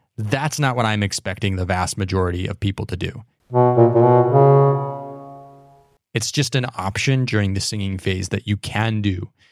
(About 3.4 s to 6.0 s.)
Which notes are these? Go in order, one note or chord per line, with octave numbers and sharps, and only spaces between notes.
B2
A#2
A#2
B2
C#3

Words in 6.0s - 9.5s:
It's just an option during the singing phase that you can do